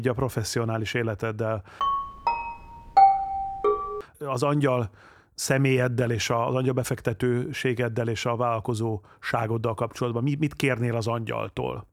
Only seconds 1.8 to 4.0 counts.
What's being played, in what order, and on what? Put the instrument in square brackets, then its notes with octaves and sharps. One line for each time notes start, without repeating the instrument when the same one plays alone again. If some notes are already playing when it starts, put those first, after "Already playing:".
[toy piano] C#6
A#5
G5
G#4